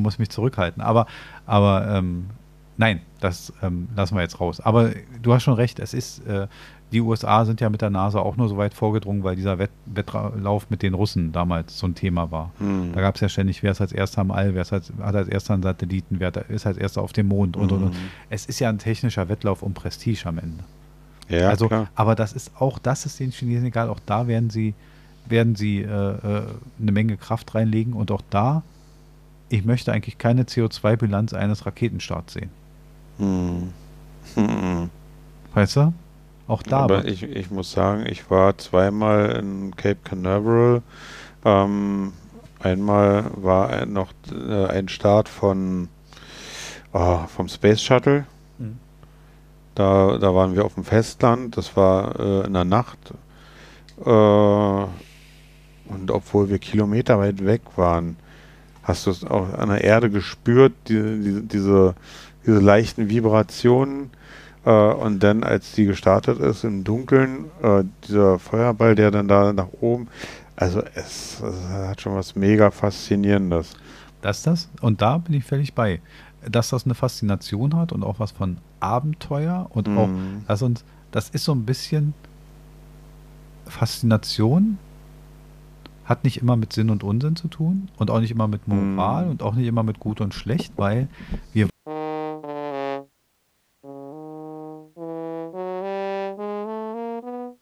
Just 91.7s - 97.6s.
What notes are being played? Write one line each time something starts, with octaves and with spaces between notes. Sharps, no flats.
D#3
D3
C#3
C#3
D#3
E3
F#3
G3
G#3
A3
A#3
B3